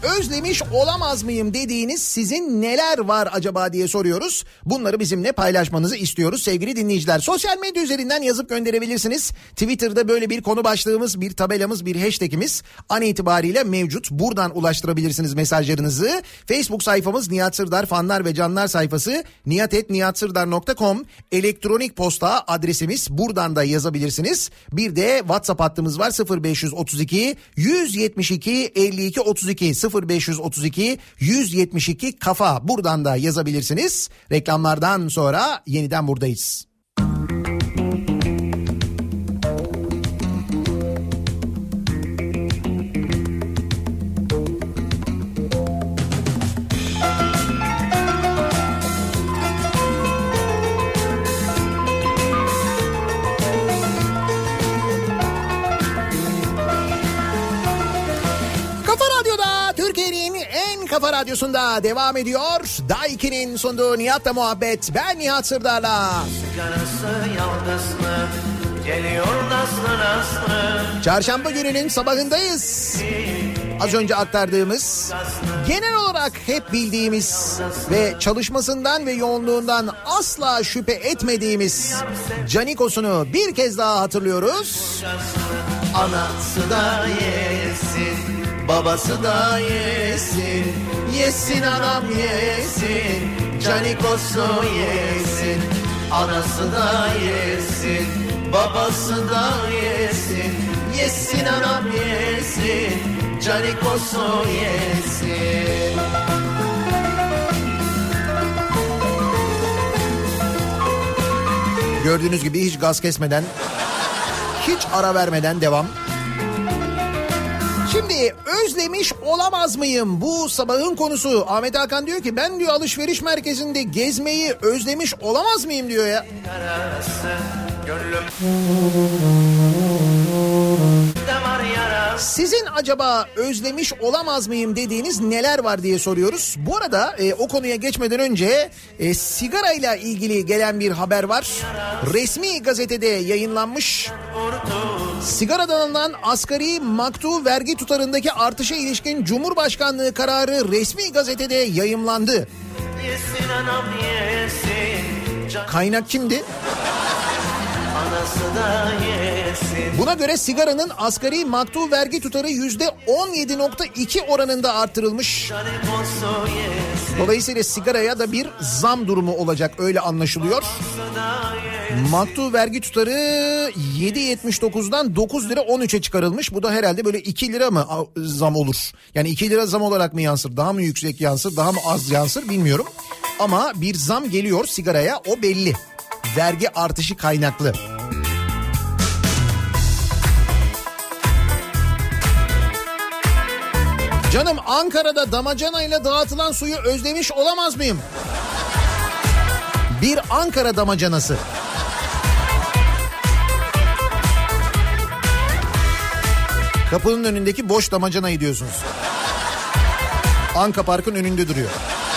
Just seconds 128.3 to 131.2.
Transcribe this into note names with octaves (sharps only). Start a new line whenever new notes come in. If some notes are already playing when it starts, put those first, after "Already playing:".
F#3
F3
F#3
F3
F3
F3
D#3
F3
F#3
F3
D#3
F3
D#3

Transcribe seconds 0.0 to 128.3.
Özlemiş olamaz mıyım dediğiniz sizin neler var acaba diye soruyoruz. Bunları bizimle paylaşmanızı istiyoruz sevgili dinleyiciler. Sosyal medya üzerinden yazıp gönderebilirsiniz. Twitter'da böyle bir konu başlığımız, bir tabelamız, bir hashtagimiz an itibariyle mevcut. Buradan ulaştırabilirsiniz mesajlarınızı. Facebook sayfamız Nihat Sırdar fanlar ve canlar sayfası niyatetniyatsırdar.com elektronik posta adresimiz buradan da yazabilirsiniz. Bir de WhatsApp hattımız var 0532 172 52 32 0532 172 kafa buradan da yazabilirsiniz. Reklamlardan sonra yeniden buradayız. Radyosunda devam ediyor. Daiki'nin sunduğu Nihat'la muhabbet. Ben Nihat Sırdar'la. Geliyor naslı naslı Çarşamba gününün sabahındayız. Az önce aktardığımız, genel olarak hep bildiğimiz ve çalışmasından ve yoğunluğundan asla şüphe etmediğimiz Canikos'unu bir kez daha hatırlıyoruz. Anası da yesin Babası da yesin. Yesin anam yesin. Canikosu yesin. Anası da yesin. Babası da yesin. Yesin anam yesin. Canikosu yesin. Gördüğünüz gibi hiç gaz kesmeden, hiç ara vermeden devam. Şimdi özlemiş olamaz mıyım? Bu sabahın konusu. Ahmet Hakan diyor ki ben diyor alışveriş merkezinde gezmeyi özlemiş olamaz mıyım diyor ya. Yarası